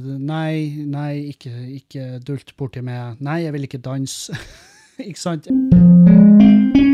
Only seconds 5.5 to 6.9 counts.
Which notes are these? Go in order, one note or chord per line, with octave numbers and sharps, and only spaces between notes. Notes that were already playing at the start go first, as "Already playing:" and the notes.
Already playing: C4
F3
G#3
C4
C#4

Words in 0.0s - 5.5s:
Nei, nei, ikke, ikke dult borti meg. Nei, jeg vil ikke danse. ikke sant?